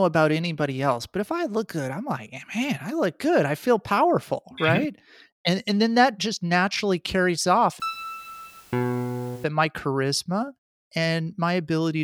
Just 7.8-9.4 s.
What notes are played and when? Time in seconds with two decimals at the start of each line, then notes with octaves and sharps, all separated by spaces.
7.82 E6
8.73 B2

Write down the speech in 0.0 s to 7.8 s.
about anybody else, but if I look good, I'm like, man, I look good. I feel powerful, mm-hmm. right? and and then that just naturally carries off